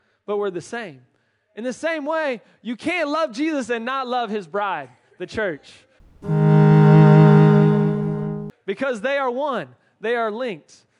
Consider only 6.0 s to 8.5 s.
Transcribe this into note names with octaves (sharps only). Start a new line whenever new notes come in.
D#3 G#3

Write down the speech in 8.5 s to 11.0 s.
because they are one. They are linked.